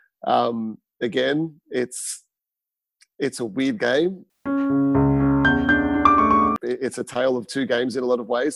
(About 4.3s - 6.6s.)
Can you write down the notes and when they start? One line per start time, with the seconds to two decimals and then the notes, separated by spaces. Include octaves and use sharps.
4.46 C#4
4.70 C#3
4.95 C#2
5.20 C#4
5.44 E2 G6
5.68 D4 G6
5.94 D4
6.05 D6
6.18 A3 C#6
6.31 C#6